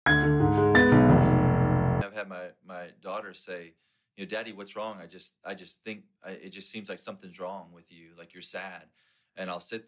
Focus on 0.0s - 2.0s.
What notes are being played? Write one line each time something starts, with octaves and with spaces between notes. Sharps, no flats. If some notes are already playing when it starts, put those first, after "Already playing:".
D2 G#6
D3
G#2
G#3
B3 A6
B1
F1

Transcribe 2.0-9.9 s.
I've had my my daughter say, you know, Daddy, what's wrong? I just I just think I, it just seems like something's wrong with you. Like you're sad, and I'll sit